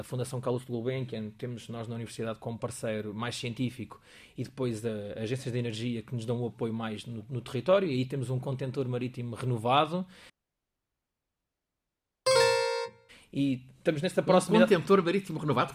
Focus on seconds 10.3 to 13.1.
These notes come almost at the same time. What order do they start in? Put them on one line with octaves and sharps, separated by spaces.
C5 C#6 A#4 A5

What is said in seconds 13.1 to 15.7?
e estamos nesta próxima. Um contentor marítimo renovado?